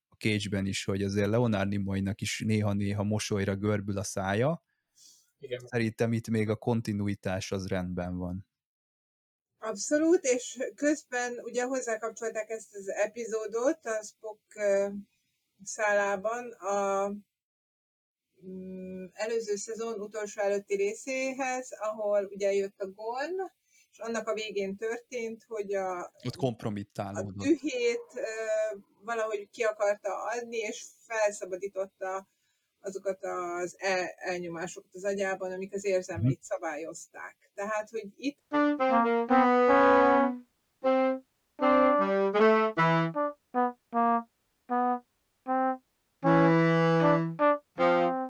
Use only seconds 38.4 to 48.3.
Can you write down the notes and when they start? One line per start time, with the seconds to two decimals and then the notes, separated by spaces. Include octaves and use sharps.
38.53 D4
38.79 C4
38.92 A#3
39.05 A#3
39.30 B3 C4
39.69 C#4
40.85 C4
41.61 C4 D4
42.00 G3
42.35 G#3
42.40 A3
42.78 E3
43.16 D4
43.55 B3
43.94 A#3
44.71 B3
45.48 C4
46.24 E3 C#4
47.02 D4
47.40 D4
47.79 F3 C4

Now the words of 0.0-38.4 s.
Cage-ben is, hogy azért Leonard Nimoynak is néha-néha mosolyra görbül a szája. Igen. Szerintem itt még a kontinuitás az rendben van. Abszolút, és közben ugye hozzákapcsolták ezt az epizódot a Spock szállában a mm, előző szezon utolsó előtti részéhez, ahol ugye jött a Gorn, és annak a végén történt, hogy a, Ott kompromittálódott. a dühét valahogy ki akarta adni, és felszabadította azokat az el, elnyomásokat az agyában, amik az érzelmeit szabályozták. Tehát, hogy itt